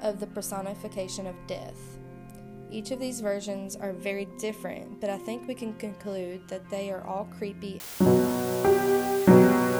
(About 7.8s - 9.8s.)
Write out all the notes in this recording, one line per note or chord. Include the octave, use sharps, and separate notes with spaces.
F#3
B2
G4
B2 F#3